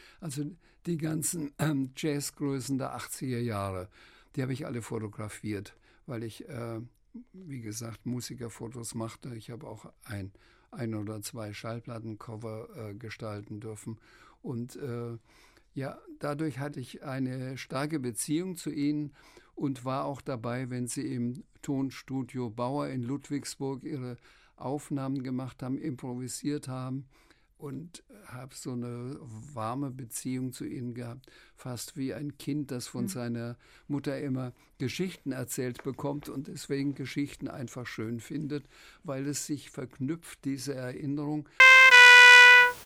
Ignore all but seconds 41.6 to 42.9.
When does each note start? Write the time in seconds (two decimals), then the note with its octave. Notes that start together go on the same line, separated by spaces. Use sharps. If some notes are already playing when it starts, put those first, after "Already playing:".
Already playing: C5
41.92 B4